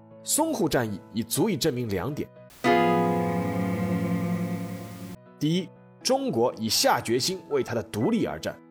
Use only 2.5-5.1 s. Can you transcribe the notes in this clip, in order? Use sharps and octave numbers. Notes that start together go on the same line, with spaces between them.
F#2 A2 F3 B3 F4 G#4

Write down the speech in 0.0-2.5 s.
淞沪战役已足以证明两点：